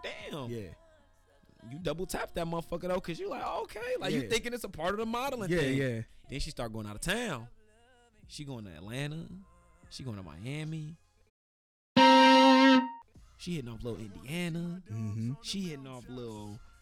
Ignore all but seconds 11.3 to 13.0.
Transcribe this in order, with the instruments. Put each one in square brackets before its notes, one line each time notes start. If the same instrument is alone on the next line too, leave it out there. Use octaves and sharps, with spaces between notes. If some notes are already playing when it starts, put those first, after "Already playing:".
[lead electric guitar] C4 [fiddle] A#5